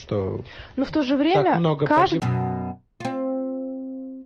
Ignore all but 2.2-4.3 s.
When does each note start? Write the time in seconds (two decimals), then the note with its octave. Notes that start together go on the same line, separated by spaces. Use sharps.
2.22 F#2 B2
3.00 C4 F4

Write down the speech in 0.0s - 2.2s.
что но в то же время так много каждый